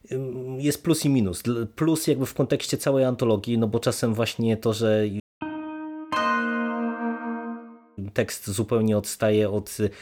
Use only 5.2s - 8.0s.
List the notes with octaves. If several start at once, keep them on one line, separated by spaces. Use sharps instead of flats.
D#4
A#3 D#4 C5 D#5 C6 F#6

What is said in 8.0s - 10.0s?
tekst zupełnie odstaje od